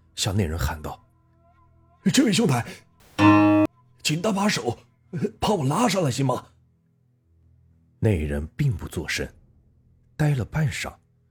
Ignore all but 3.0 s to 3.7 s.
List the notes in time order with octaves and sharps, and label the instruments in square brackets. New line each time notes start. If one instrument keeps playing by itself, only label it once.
[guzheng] G#2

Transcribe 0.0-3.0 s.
向那人喊道：“这位兄台，